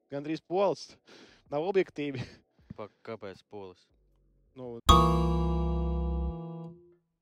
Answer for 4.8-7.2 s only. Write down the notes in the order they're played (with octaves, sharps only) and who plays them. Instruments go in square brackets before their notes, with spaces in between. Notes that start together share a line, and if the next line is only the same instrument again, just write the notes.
[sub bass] C2 [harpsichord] E3 A#3 [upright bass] F4 [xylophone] C#6 D#6